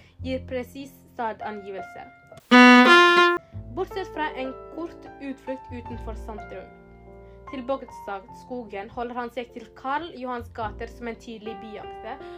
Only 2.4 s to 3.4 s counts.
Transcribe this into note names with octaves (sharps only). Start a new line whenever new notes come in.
B3
F4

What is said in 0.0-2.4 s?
gir presis stadangivelse.